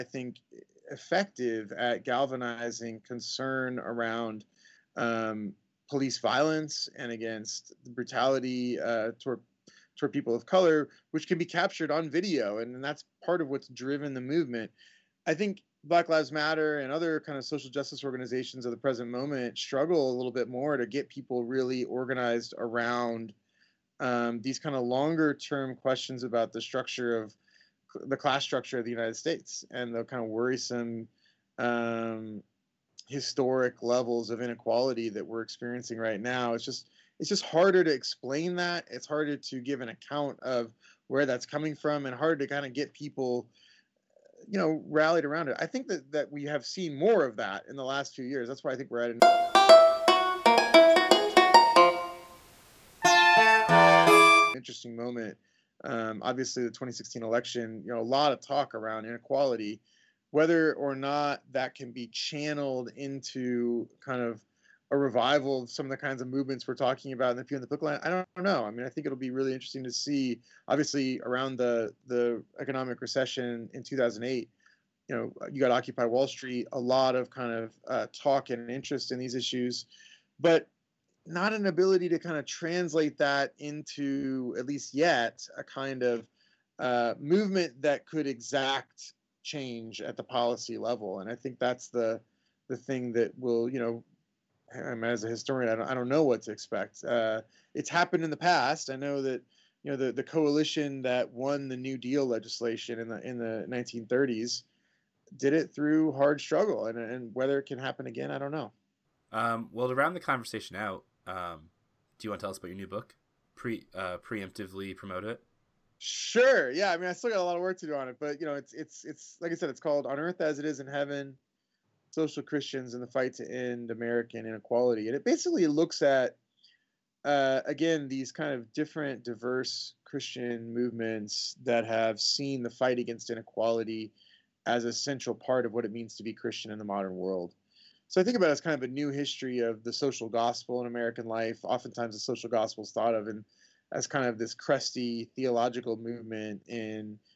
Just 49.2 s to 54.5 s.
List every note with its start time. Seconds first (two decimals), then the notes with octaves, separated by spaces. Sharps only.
49.22 F5
49.55 G4
49.69 E5
50.08 F#4
50.46 A#3
50.58 G#5
50.74 E4
50.96 F#4
51.11 G#4
51.37 F#4
51.54 A#5
51.76 F3
53.05 F4 A5
53.37 A3
53.69 E2 D5
54.07 E4 G#4 D6